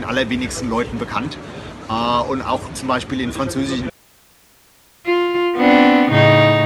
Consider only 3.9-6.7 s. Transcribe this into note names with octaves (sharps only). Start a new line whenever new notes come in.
F4
B3 C4 D4
A2 C#3 D#4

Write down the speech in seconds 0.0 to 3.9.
allerwenigsten Leuten bekannt. Äh, und auch zum Beispiel in französischen